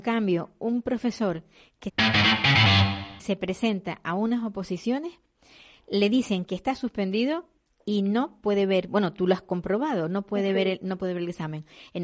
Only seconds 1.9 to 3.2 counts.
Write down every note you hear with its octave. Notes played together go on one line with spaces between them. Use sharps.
A2
G#2
A2
C#3
A2
G2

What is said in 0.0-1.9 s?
cambio, un profesor que